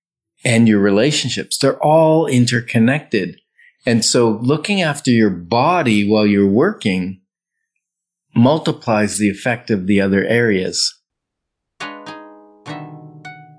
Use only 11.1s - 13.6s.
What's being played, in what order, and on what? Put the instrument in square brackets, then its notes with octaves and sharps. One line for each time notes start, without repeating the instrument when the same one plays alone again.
[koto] G#3 D4 B4 C#5 D#5 F5
D#4 G#4
B2 D3 D#3 G3 D#5 E5
F#5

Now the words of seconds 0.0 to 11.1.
and your relationships—they're all interconnected. And so, looking after your body while you're working multiplies the effect of the other areas.